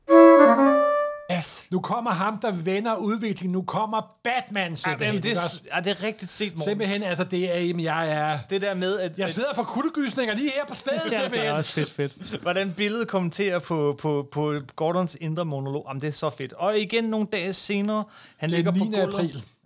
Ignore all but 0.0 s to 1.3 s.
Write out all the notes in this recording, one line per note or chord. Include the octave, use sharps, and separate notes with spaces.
E4 C#5
D4
A#3
C#4
D5